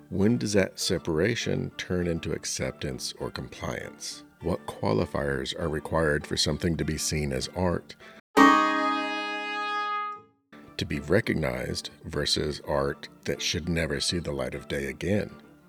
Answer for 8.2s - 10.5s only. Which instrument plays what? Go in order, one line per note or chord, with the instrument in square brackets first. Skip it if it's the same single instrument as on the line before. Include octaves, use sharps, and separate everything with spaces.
[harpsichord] G#3 [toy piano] C#4 C#6 D6 [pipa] D#4 [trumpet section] G#4